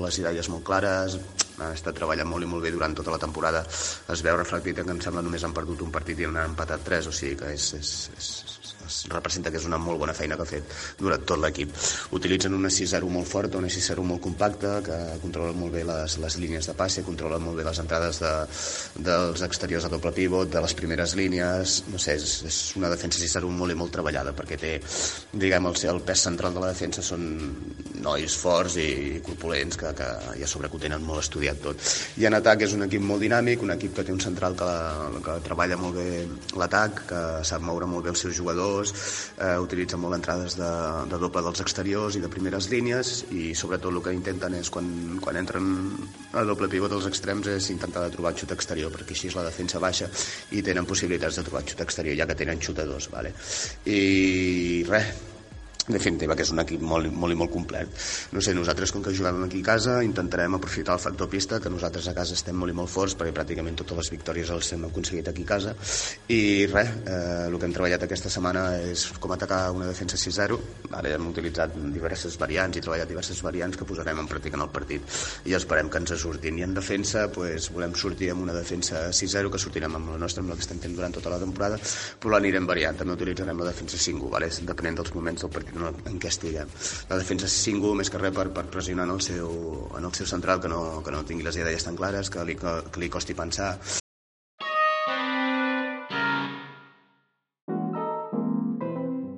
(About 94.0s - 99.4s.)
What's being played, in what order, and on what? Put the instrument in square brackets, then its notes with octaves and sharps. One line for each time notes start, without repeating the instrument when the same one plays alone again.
[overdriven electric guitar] C#5 [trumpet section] D#5
[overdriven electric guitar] C4 [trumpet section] D4 B4
[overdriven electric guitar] C#3 G3 [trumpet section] B3 E4 A#4
[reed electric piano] E3 G#3 A#3 C#4 F#4
A4 D#5 A#5 E6
E3 G#3 A#3 C4
B2 E3 B4 C5 B5
C4
G2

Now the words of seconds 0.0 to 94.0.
les idees molt clares, ha estat treballant molt i molt bé durant tota la temporada. Es veu reflectit en que em sembla només han perdut un partit i han empatat tres, o sigui que és, és, és, representa que és una molt bona feina que ha fet durant tot l'equip. Utilitzen una 6-0 molt forta, una 6-0 molt compacta, que controla molt bé les, les línies de passe, controla molt bé les entrades de, dels exteriors a doble pivot, de les primeres línies, no sé, és, és una defensa 6-0 molt i molt treballada, perquè té, diguem, el, el pes central de la defensa són nois forts i corpulents que, que ja sobre que ho tenen molt estudiat tot. I en atac és un equip molt dinàmic, un equip que té un central que, la, que treballa molt bé l'atac, que sap moure molt bé els seus jugadors, jugadors, eh, utilitzen molt entrades de, de doble dels exteriors i de primeres línies i sobretot el que intenten és quan, quan entren a doble pivot dels extrems és intentar de trobar xut exterior perquè així és la defensa baixa i tenen possibilitats de trobar xut exterior ja que tenen xutadors vale? i res, en definitiva que és un equip molt, molt i molt complet. No sé, nosaltres com que juguem aquí a casa intentarem aprofitar el factor pista que nosaltres a casa estem molt i molt forts perquè pràcticament totes les victòries les hem aconseguit aquí a casa. I res, eh, el que hem treballat aquesta setmana és com atacar una defensa 6-0 ara hem utilitzat diverses variants i treballat diverses variants que posarem en pràctica en el partit. I esperem que ens surtin. I en defensa pues, volem sortir amb una defensa 6-0 que sortirem amb la nostra amb la que estem fent durant tota la temporada però l'anirem variant, també utilitzarem la defensa 5 vale? depenent dels moments del partit no, en què estiguem. La defensa és single més que res per, per pressionar en el, seu, en el seu central que no, que no tingui les idees tan clares, que li, que li costi pensar,